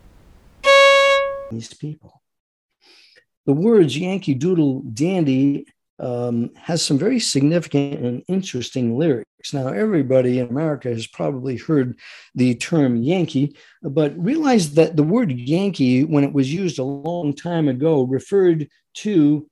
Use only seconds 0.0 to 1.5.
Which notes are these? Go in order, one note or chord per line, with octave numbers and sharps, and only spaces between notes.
C#5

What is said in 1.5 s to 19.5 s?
these people. The words Yankee Doodle Dandy um, has some very significant and interesting lyrics. Now, everybody in America has probably heard the term Yankee, but realize that the word Yankee, when it was used a long time ago, referred to